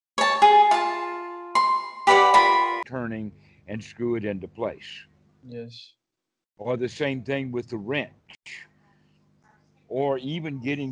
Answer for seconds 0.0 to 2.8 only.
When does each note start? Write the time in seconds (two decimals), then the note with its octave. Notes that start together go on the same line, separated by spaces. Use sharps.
0.18 C#5 A5
0.42 G#4
0.71 F4 A5
1.55 C6
2.07 G4 B4 D5 F#5
2.34 F4 A#4 B5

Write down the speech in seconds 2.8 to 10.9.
turning and screw it into place. Yes or the same thing with the wrench or even getting